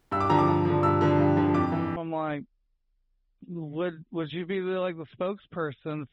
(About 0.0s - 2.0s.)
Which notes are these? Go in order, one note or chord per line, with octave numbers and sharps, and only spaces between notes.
G2 E6
D6
D3 F3 A#5
D6
G2
D3 F3
G2 E6
D3 F3
G2
D3 F3
F2 D6
E3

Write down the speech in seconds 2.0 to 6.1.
I'm like, would would you be like the spokesperson